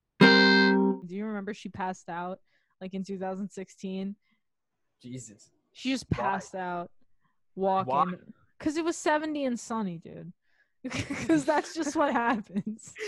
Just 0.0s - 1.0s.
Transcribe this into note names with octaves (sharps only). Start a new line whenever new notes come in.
G3 C4 A#4 C5